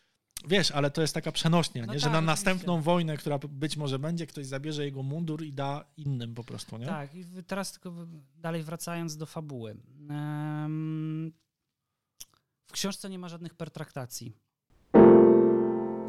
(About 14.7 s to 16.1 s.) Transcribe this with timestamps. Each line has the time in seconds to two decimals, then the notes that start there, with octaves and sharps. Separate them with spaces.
14.94 C3 F3 G3 A3 A#3 G4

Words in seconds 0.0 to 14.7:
wiesz, ale to jest taka przenośnia, No nie? że tak, na oczywiście. następną wojnę, która być może będzie, ktoś zabierze jego mundur i da innym po prostu, nie? Tak, i teraz tylko dalej wracając do fabuły. W książce nie ma żadnych pertraktacji.